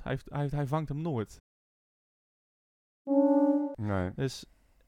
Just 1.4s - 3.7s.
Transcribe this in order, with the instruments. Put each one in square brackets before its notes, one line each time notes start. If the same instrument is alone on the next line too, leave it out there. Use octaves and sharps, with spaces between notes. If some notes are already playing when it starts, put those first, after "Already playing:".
[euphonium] C#4 [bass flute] D4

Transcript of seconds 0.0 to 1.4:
Hij, heeft, hij, hij vangt hem nooit.